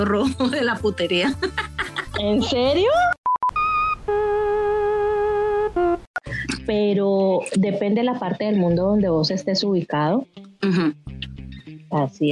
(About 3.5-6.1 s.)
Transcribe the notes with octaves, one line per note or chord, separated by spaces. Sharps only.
D#6
G#4
F4